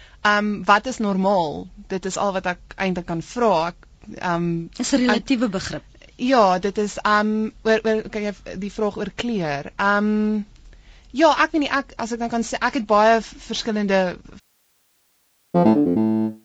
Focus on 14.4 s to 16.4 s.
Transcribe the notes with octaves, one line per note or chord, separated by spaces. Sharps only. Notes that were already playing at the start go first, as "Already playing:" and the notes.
F3
A2
D3
F2
A2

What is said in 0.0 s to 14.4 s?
Ehm um, wat is normaal? Dit is al wat ek eintlik kan vra. Ehm um, is 'n relatiewe begrip. Ja, dit is ehm um, oor oor kan jy die vraag oor kleur. Ehm um, Ja, ek weet nie ek as ek dan kan sê ek het baie verskillende